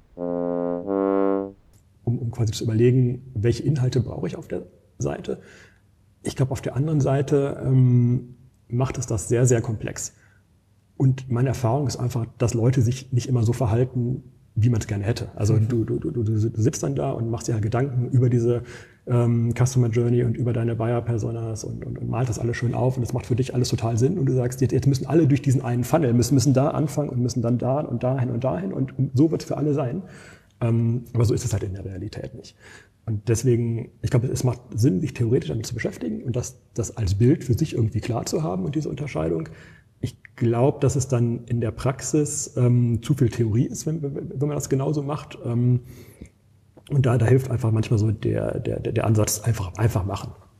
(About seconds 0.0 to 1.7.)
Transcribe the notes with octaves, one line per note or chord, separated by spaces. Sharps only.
F2
G2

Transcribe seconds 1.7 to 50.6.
um, um quasi zu überlegen, welche Inhalte brauche ich auf der Seite. Ich glaube, auf der anderen Seite ähm, macht es das sehr, sehr komplex. Und meine Erfahrung ist einfach, dass Leute sich nicht immer so verhalten, wie man es gerne hätte. Also mhm. du, du, du, du sitzt dann da und machst dir halt Gedanken über diese ähm, Customer Journey und über deine Buyer-Personas und, und, und malt das alles schön auf und das macht für dich alles total Sinn und du sagst, jetzt, jetzt müssen alle durch diesen einen Funnel, müssen, müssen da anfangen und müssen dann da und dahin und dahin und so wird es für alle sein. Ähm, aber so ist es halt in der Realität nicht. Und deswegen, ich glaube, es macht Sinn, sich theoretisch damit zu beschäftigen und das, das als Bild für sich irgendwie klar zu haben und diese Unterscheidung. Glaube, dass es dann in der Praxis ähm, zu viel Theorie ist, wenn, wenn man das genauso macht. Ähm, und da, da hilft einfach manchmal so der, der, der Ansatz, einfach, einfach machen.